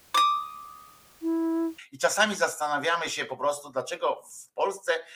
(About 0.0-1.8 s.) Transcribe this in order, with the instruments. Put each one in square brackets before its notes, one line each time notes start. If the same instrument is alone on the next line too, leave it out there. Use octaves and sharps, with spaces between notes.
[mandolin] D6 D#6
[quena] E4